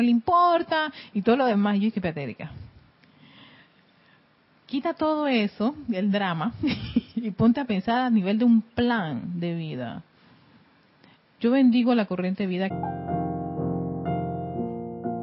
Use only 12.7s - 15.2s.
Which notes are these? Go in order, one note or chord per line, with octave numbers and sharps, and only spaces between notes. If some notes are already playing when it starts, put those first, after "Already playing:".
Already playing: F2 C3 D#3 F5
G5
F2 C3 D#3 F5
F2 C3 D#3
F2 C3 D#3 F5
A#2 F3 A#3
A#2 F3 A#3 F5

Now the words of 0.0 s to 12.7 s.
no le importa, y todo lo demás. Yo dije, patérica quita todo eso, el drama, y ponte a pensar a nivel de un plan de vida. Yo bendigo la corriente de vida